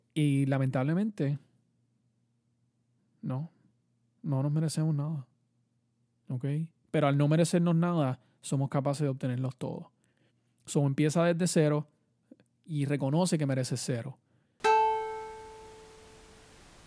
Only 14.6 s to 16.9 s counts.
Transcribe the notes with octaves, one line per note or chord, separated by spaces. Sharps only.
A4 G5